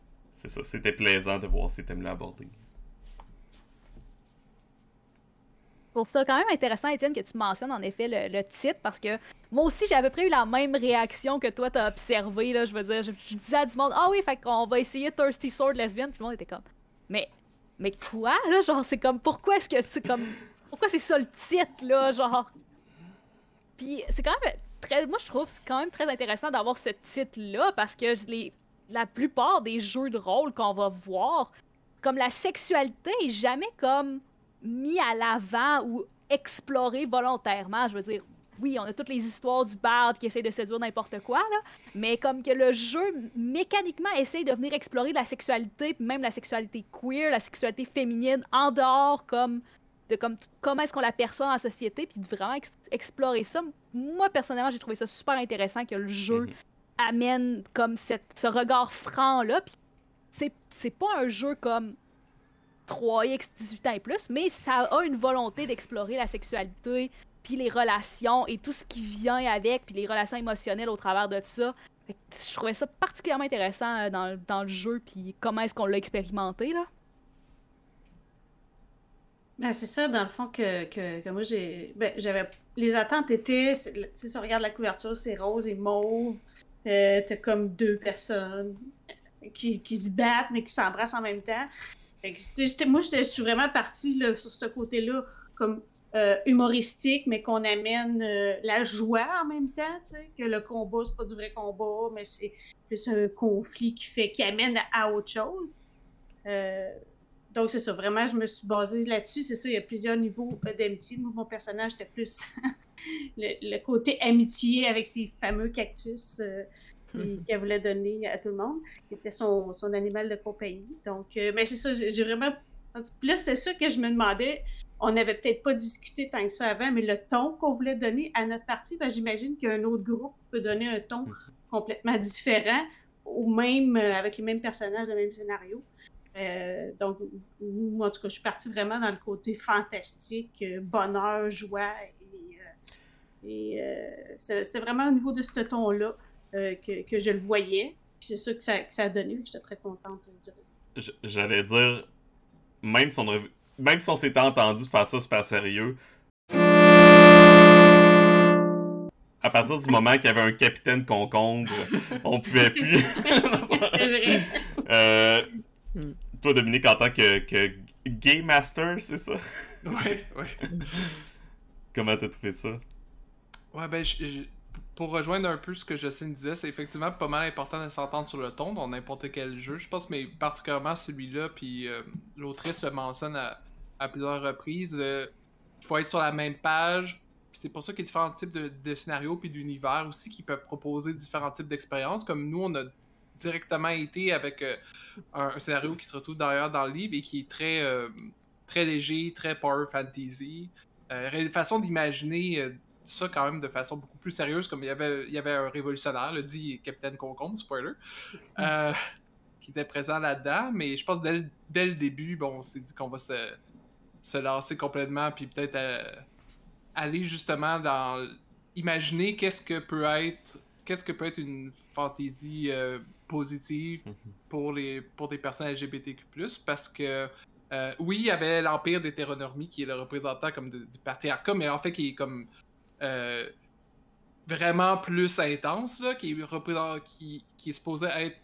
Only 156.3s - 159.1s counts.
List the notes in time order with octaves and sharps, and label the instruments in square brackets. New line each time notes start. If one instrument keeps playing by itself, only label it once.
[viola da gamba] F3 G#3 D4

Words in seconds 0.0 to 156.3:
c'est ça, c'était plaisant de voir ces thèmes-là abordés. Je trouve ça quand même intéressant, Étienne, que tu mentionnes en effet le, titre, parce que moi aussi, j'avais pris la même réaction que toi, t'as observé, là, je veux dire, je, disais à du monde, ah oui, fait qu'on va essayer Thirsty Sword Lesbian, puis le monde était comme, mais, mais quoi, là, genre, c'est comme, pourquoi est-ce que c'est comme, pourquoi c'est ça le titre, là, genre? Puis c'est quand même très. Moi, je trouve c'est quand même très intéressant d'avoir ce titre-là parce que les, la plupart des jeux de rôle qu'on va voir, comme la sexualité est jamais comme mis à l'avant ou explorée volontairement. Je veux dire, oui, on a toutes les histoires du bard qui essaie de séduire n'importe quoi, là, mais comme que le jeu mécaniquement essaie de venir explorer la sexualité, même la sexualité queer, la sexualité féminine en dehors comme de comme, comment est-ce qu'on l'aperçoit dans la société, puis de vraiment explorer ça. Moi, personnellement, j'ai trouvé ça super intéressant que le jeu mhm. amène comme cette, ce regard franc-là. Puis c'est pas un jeu comme 3X 18 ans et plus, mais ça a une volonté d'explorer la sexualité, puis les relations et tout ce qui vient avec, puis les relations émotionnelles au travers de ça. je trouvais ça particulièrement intéressant euh, dans, dans le jeu, puis comment est-ce qu'on l'a expérimenté, là? Ben, c'est ça, dans le fond, que, que, moi, j'ai. Ben, j'avais. Les attentes étaient. Si on regarde la couverture, c'est rose et mauve. Euh, T'as comme deux personnes qui, qui se battent, mais qui s'embrassent en même temps. Fait que, moi, je suis vraiment partie là, sur ce côté-là, comme euh, humoristique, mais qu'on amène euh, la joie en même temps, que le combat, c'est pas du vrai combat, mais c'est plus un conflit qui fait, qui amène à, autre chose. Euh, donc, c'est ça, vraiment, je me suis basée là-dessus. C'est ça, il y a plusieurs niveaux euh, d'amitié. Moi, mon personnage, était plus le, le côté amitié avec ces fameux cactus euh, qu'elle voulait donner à tout le monde, qui était son, son animal de compagnie. Donc, euh, mais c'est ça, j'ai vraiment. Puis là, c'était ça que je me demandais. On n'avait peut-être pas discuté tant que ça avant, mais le ton qu'on voulait donner à notre partie, ben, j'imagine qu'un autre groupe peut donner un ton complètement différent, ou même euh, avec les mêmes personnages, le même scénario. Euh, donc, moi, en tout cas, je suis partie vraiment dans le côté fantastique, euh, bonheur, joie. Et, c'était vraiment au niveau de ce ton-là euh, que, que je le voyais. Puis c'est ça que ça, que ça a donné. J'étais très contente de dire. J- J'allais dire, même si on, même si on s'était entendu de faire ça super sérieux,